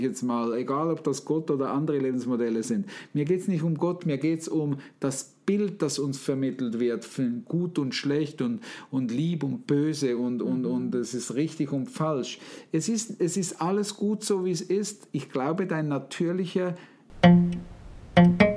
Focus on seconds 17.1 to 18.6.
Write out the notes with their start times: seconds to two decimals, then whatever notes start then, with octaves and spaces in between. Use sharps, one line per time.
17.24 F3
18.17 F3
18.40 G#3